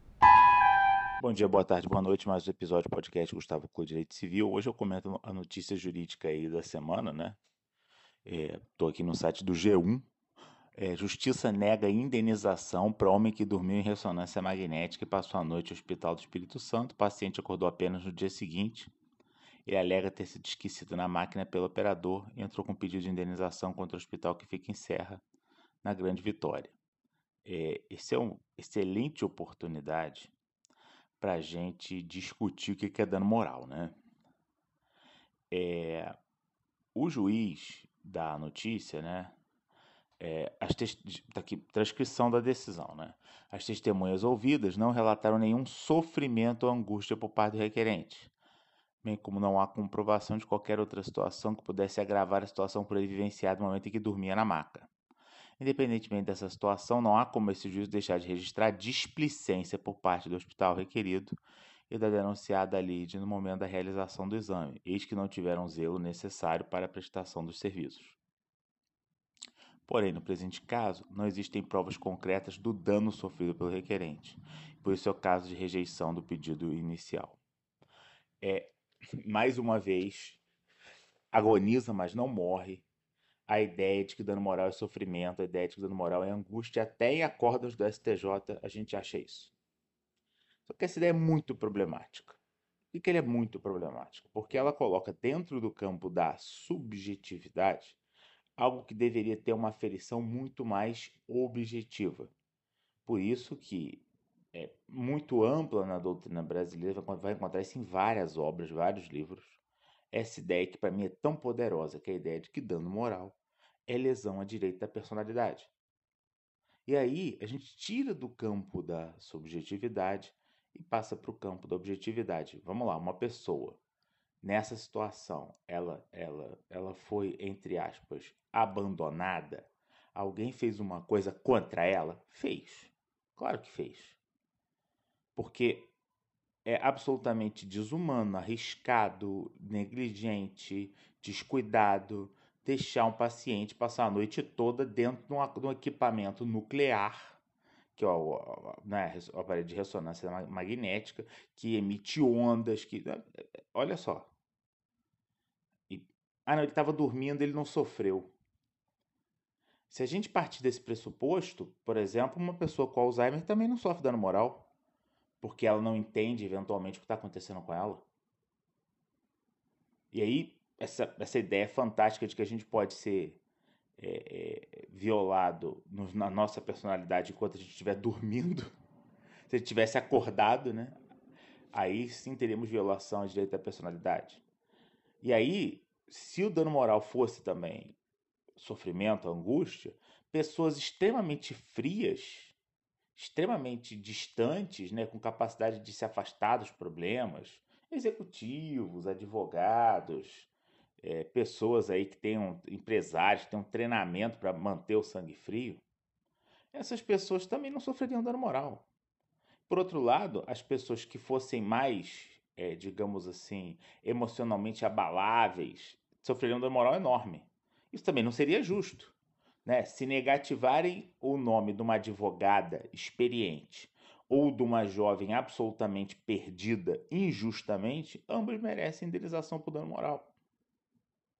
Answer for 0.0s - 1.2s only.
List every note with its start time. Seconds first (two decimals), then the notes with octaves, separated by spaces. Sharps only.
0.22 G#5 A5 B5
0.61 G5